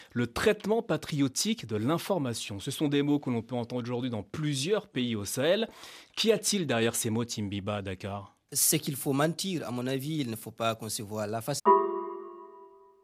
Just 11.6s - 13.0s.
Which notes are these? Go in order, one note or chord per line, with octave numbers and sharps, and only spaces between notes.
F4 G4 G#4 E5 B5 D#6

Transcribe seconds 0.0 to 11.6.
le traitement patriotique de l'information. Ce sont des mots que l'on peut entendre aujourd'hui dans plusieurs pays au Sahel. Qu'y a-t-il derrière ces mots Timbiba à Dakar? C'est qu'il faut mentir. À mon avis, il ne faut pas concevoir la face.